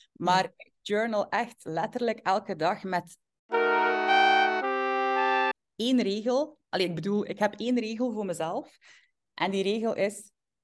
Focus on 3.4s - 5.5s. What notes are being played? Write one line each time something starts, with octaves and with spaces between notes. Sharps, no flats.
A3 D#4 F#4 A#4
G5
C4 G4
A5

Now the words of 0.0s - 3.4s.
Maar ik journal echt letterlijk elke dag met